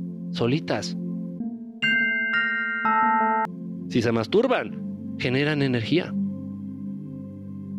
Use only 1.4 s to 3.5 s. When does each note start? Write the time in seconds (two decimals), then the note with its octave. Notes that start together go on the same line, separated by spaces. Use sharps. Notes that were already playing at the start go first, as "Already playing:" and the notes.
Already playing: A3 A#3
1.82 A3 G6 C7 F7
1.92 A#3
2.01 A3
2.33 F6 A#6 F7
2.85 A3 A5 E6 A#6
3.03 A#3
3.20 A3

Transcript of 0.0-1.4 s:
solitas,